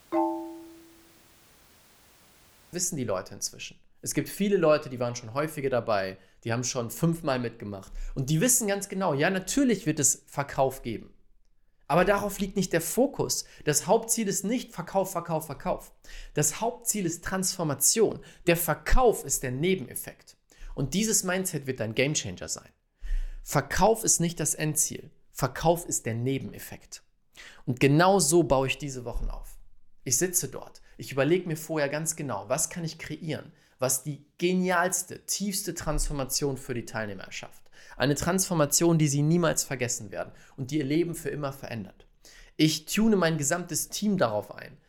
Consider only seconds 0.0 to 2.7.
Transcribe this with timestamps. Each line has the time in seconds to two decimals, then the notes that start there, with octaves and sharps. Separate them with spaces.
0.12 E4 D#5 G5 A5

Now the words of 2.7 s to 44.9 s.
wissen die Leute inzwischen. Es gibt viele Leute, die waren schon häufiger dabei, die haben schon fünfmal mitgemacht und die wissen ganz genau, ja, natürlich wird es Verkauf geben. Aber darauf liegt nicht der Fokus. Das Hauptziel ist nicht Verkauf, Verkauf, Verkauf. Das Hauptziel ist Transformation. Der Verkauf ist der Nebeneffekt. Und dieses Mindset wird dein Gamechanger sein. Verkauf ist nicht das Endziel. Verkauf ist der Nebeneffekt. Und genau so baue ich diese Wochen auf. Ich sitze dort. Ich überlege mir vorher ganz genau, was kann ich kreieren, was die genialste, tiefste Transformation für die Teilnehmer erschafft. Eine Transformation, die sie niemals vergessen werden und die ihr Leben für immer verändert. Ich tune mein gesamtes Team darauf ein,